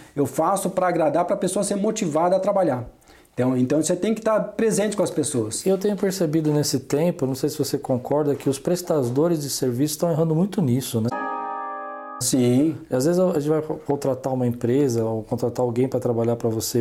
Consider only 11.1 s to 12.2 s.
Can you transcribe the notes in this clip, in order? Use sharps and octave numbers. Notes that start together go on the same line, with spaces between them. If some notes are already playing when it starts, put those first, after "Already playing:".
C4 D#4 G#4 D5